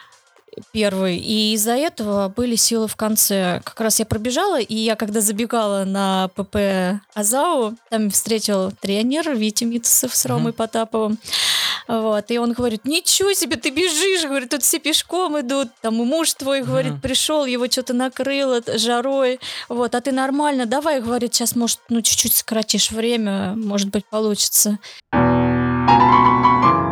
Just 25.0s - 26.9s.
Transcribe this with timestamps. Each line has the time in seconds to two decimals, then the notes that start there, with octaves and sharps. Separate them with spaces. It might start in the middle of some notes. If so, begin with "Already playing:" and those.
25.13 E2 B2
25.87 C#2 B2 G#5 A#5
26.00 A5 B5
26.08 C6
26.12 B5 C#6
26.25 B5 C#6
26.43 B5 C#6
26.62 F#2 C#3 E3 C6 D6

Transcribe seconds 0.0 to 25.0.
Первый. И из-за этого были силы в конце. Как раз я пробежала, и я когда забегала на ПП Азау, там встретил тренер Витя Митцев с Ромой Потаповым. Вот, и он говорит, ничего себе, ты бежишь, говорит, тут все пешком идут, там и муж твой, говорит, Мгм. пришел, его что-то накрыло жарой, вот, а ты нормально, давай, говорит, сейчас, может, ну, чуть-чуть сократишь время, может быть, получится